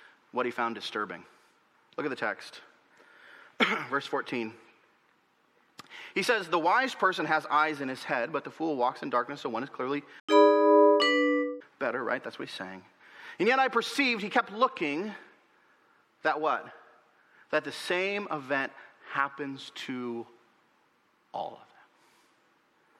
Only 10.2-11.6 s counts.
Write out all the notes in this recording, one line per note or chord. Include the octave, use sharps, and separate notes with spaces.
D#4 G#4 D5 B5
D4 B4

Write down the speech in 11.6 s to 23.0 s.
better, right? That's what he's saying. And yet I perceived, he kept looking, that what? That the same event happens to all of them.